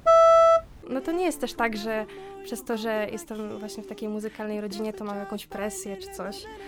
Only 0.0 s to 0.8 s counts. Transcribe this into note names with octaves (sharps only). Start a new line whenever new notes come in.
E5